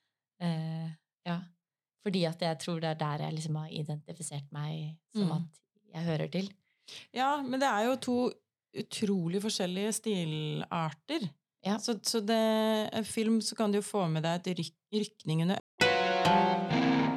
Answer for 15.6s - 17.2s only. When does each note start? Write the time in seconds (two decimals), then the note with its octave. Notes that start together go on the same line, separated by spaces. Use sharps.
15.81 F4 F#4 B4 C#5
16.25 F3 G3
16.70 C2 D#3 A#3 C4 E4 A#4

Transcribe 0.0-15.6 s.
eh, Ja. Fordi at jeg tror det er der jeg liksom har identifisert meg som Mm. at jeg hører til. Ja, men det er jo to utrolig forskjellige stilarter. Ja. Så, så det film så kan du jo få med deg et ryk, rykning under